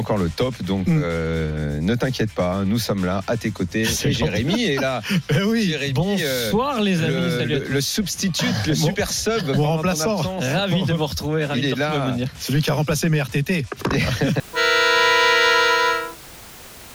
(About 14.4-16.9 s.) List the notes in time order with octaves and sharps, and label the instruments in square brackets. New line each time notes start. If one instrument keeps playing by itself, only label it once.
[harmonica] E4 A#4 B4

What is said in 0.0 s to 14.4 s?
encore le top, donc Mm. euh, ne t'inquiète pas, nous sommes là, à tes côtés. C'est Jérémy est là. Oui. Jérémy, euh, Bonsoir les amis, le, salut à le- tous. le substitut, le Mon- super sub. mon remplaçant. Ravi de vous retrouver, ravi Il de est là. Celui qui a remplacé mes RTT.